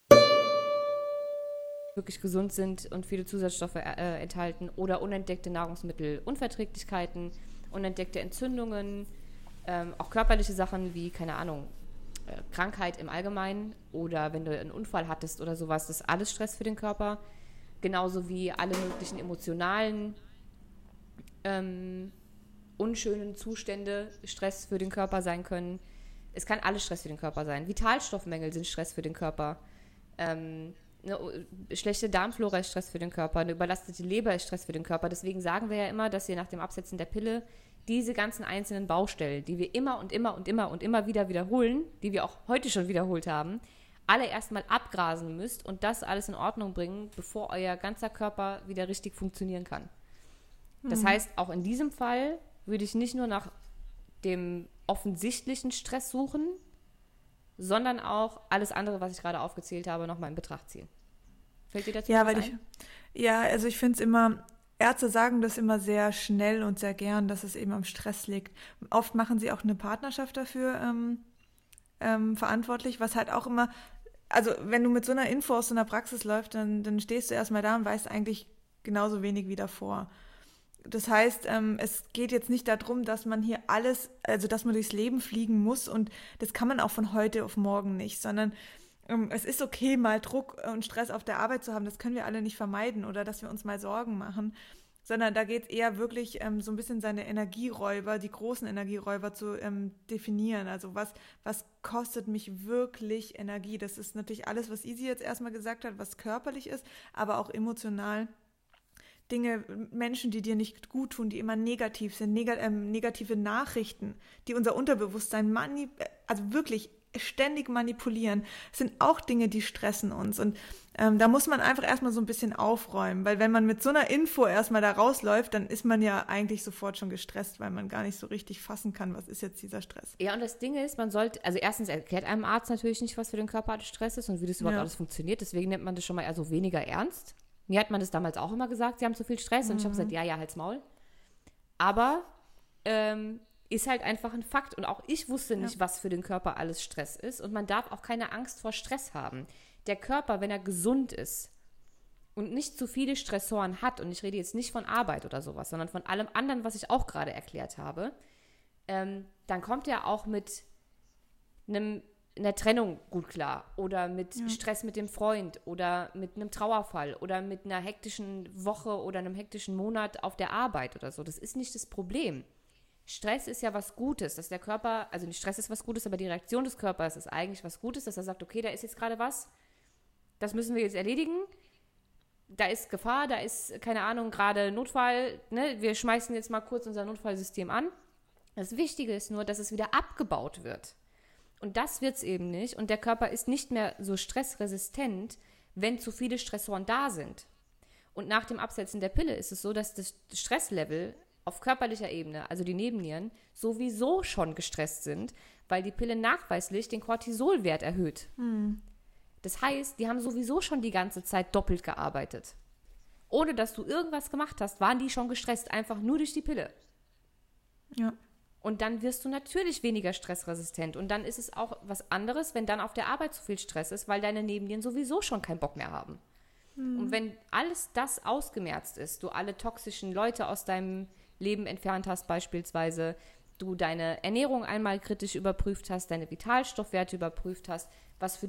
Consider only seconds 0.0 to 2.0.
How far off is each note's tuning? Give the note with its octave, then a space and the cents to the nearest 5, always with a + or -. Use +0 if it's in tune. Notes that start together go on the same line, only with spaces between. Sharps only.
D5 -15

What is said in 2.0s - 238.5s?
wirklich gesund sind und viele Zusatzstoffe äh, enthalten oder unentdeckte Nahrungsmittelunverträglichkeiten, unentdeckte Entzündungen, ähm, auch körperliche Sachen wie, keine Ahnung, äh, Krankheit im Allgemeinen oder wenn du einen Unfall hattest oder sowas, das ist alles Stress für den Körper. Genauso wie alle möglichen emotionalen, ähm, unschönen Zustände Stress für den Körper sein können. Es kann alles Stress für den Körper sein. Vitalstoffmängel sind Stress für den Körper. Ähm, eine schlechte Darmflora ist Stress für den Körper, eine überlastete Leber ist Stress für den Körper. Deswegen sagen wir ja immer, dass wir nach dem Absetzen der Pille diese ganzen einzelnen Baustellen, die wir immer und immer und immer und immer wieder wiederholen, die wir auch heute schon wiederholt haben, alle erstmal abgrasen müsst und das alles in Ordnung bringen, bevor euer ganzer Körper wieder richtig funktionieren kann. Das mhm. heißt, auch in diesem Fall würde ich nicht nur nach dem offensichtlichen Stress suchen, sondern auch alles andere, was ich gerade aufgezählt habe, nochmal in Betracht ziehen. Fällt dir dazu ja, weil ein? ich, ja, also ich finde es immer, Ärzte sagen das immer sehr schnell und sehr gern, dass es eben am Stress liegt. Oft machen sie auch eine Partnerschaft dafür ähm, ähm, verantwortlich, was halt auch immer, also wenn du mit so einer Info aus so einer Praxis läufst, dann, dann stehst du erstmal da und weißt eigentlich genauso wenig wie davor. Das heißt, ähm, es geht jetzt nicht darum, dass man hier alles, also dass man durchs Leben fliegen muss und das kann man auch von heute auf morgen nicht, sondern ähm, es ist okay, mal Druck und Stress auf der Arbeit zu haben, das können wir alle nicht vermeiden oder dass wir uns mal Sorgen machen, sondern da geht es eher wirklich ähm, so ein bisschen seine Energieräuber, die großen Energieräuber zu ähm, definieren. Also was, was kostet mich wirklich Energie? Das ist natürlich alles, was Easy jetzt erstmal gesagt hat, was körperlich ist, aber auch emotional. Dinge, Menschen, die dir nicht gut tun, die immer negativ sind, neg äh, negative Nachrichten, die unser Unterbewusstsein also wirklich ständig manipulieren, sind auch Dinge, die stressen uns. Und ähm, da muss man einfach erstmal so ein bisschen aufräumen, weil wenn man mit so einer Info erstmal da rausläuft, dann ist man ja eigentlich sofort schon gestresst, weil man gar nicht so richtig fassen kann, was ist jetzt dieser Stress. Ja, und das Ding ist, man sollte, also erstens erklärt einem Arzt natürlich nicht, was für den Körper Stress ist und wie das überhaupt ja. alles funktioniert, deswegen nimmt man das schon mal eher so weniger ernst. Mir hat man das damals auch immer gesagt, sie haben zu viel Stress mhm. und ich habe gesagt, ja, ja, halt's Maul. Aber ähm, ist halt einfach ein Fakt. Und auch ich wusste nicht, ja. was für den Körper alles Stress ist. Und man darf auch keine Angst vor Stress haben. Der Körper, wenn er gesund ist und nicht zu viele Stressoren hat, und ich rede jetzt nicht von Arbeit oder sowas, sondern von allem anderen, was ich auch gerade erklärt habe, ähm, dann kommt er auch mit einem einer Trennung gut klar oder mit ja. Stress mit dem Freund oder mit einem Trauerfall oder mit einer hektischen Woche oder einem hektischen Monat auf der Arbeit oder so. Das ist nicht das Problem. Stress ist ja was Gutes, dass der Körper, also nicht Stress ist was Gutes, aber die Reaktion des Körpers ist eigentlich was Gutes, dass er sagt, okay, da ist jetzt gerade was, das müssen wir jetzt erledigen. Da ist Gefahr, da ist, keine Ahnung, gerade Notfall, ne? wir schmeißen jetzt mal kurz unser Notfallsystem an. Das Wichtige ist nur, dass es wieder abgebaut wird. Und das wird es eben nicht. Und der Körper ist nicht mehr so stressresistent, wenn zu viele Stressoren da sind. Und nach dem Absetzen der Pille ist es so, dass das Stresslevel auf körperlicher Ebene, also die Nebennieren, sowieso schon gestresst sind, weil die Pille nachweislich den Cortisolwert erhöht. Hm. Das heißt, die haben sowieso schon die ganze Zeit doppelt gearbeitet. Ohne dass du irgendwas gemacht hast, waren die schon gestresst, einfach nur durch die Pille. Ja. Und dann wirst du natürlich weniger stressresistent. Und dann ist es auch was anderes, wenn dann auf der Arbeit zu viel Stress ist, weil deine Nebennieren sowieso schon keinen Bock mehr haben. Mhm. Und wenn alles das ausgemerzt ist, du alle toxischen Leute aus deinem Leben entfernt hast beispielsweise, du deine Ernährung einmal kritisch überprüft hast, deine Vitalstoffwerte überprüft hast, was für